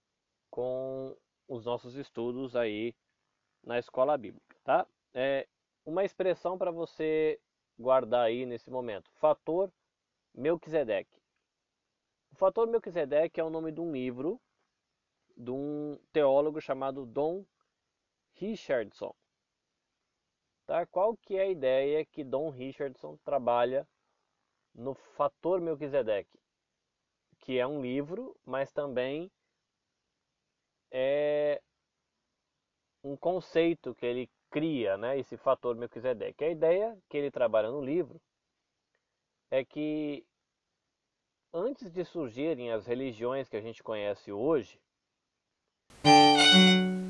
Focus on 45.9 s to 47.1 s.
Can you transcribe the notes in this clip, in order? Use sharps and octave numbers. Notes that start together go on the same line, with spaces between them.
D3 G5
F#5
F#3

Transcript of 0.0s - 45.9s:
com os nossos estudos aí na escola bíblica, tá? É uma expressão para você guardar aí nesse momento. Fator Melquisedeque. O fator Melquisedeque é o nome de um livro de um teólogo chamado Dom Richardson. Tá? Qual que é a ideia que Dom Richardson trabalha no Fator Melquisedeque? Que é um livro, mas também é um conceito que ele cria, né, esse fator Melquisedeque. A ideia que ele trabalha no livro é que antes de surgirem as religiões que a gente conhece hoje,